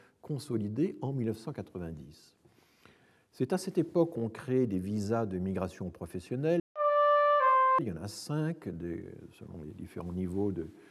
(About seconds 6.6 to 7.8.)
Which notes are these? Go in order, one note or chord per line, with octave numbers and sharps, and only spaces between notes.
D5
C5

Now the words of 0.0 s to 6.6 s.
consolidé en 1990. C'est à cette époque qu'on crée des visas de migration professionnelle.